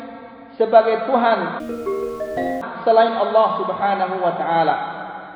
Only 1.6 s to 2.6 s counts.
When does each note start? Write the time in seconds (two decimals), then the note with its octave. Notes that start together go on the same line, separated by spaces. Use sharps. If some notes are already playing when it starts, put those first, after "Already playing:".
Already playing: A#3 D#4
1.69 A#4
1.86 G4
2.03 A#4
2.20 D#5
2.37 C4 F4 F5